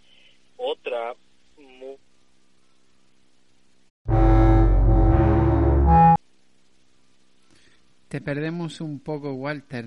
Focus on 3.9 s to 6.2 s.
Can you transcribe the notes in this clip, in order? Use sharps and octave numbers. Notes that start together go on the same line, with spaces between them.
F#1 A2
A2
C#2
E3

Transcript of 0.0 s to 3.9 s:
Otra muy,